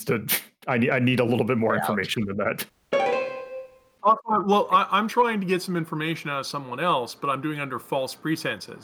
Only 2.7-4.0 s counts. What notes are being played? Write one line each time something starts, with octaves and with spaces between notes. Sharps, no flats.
C#5
G5
B4
C5